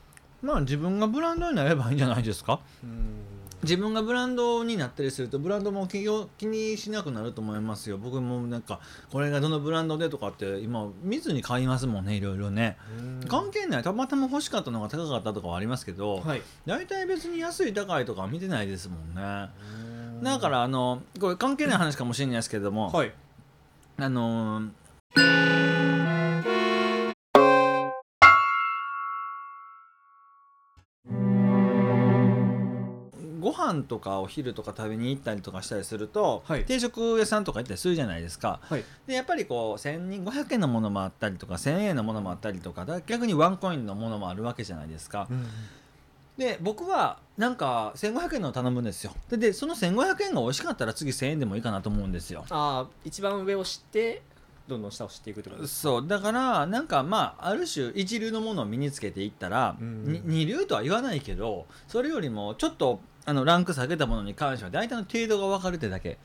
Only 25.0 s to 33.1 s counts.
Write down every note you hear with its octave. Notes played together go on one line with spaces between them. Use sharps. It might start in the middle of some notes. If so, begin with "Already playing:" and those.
E3 C#4 G#4 B4 C5 F#6 A6 F7
F4 E5
A3 F4 F#4 A#4
C#3 C5 G5
C#6 E6 F6 C7
B2 G3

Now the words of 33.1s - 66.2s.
ご飯とかお昼とか食べに行ったりとかしたりすると、はい。定食屋さんとか行ったりするじゃないですか。はい。でやっぱりこう1500円のものもあったりとか1000円のものもあったりとかだ逆にワンコインのものもあるわけじゃないですか、で僕はなんか1500円のを頼むんですよ。ででその1500円が美味しかったら次1000円でもいいかなと思うんですよ。ああ一番上を知ってどんどん下を知っていくってことですそう。だからなんかまあある種一流のものを身につけていったら、うん。に二流とは言わないけどそれよりもちょっとあのランク下げたものに関しては大体の程度が分かるってだけ。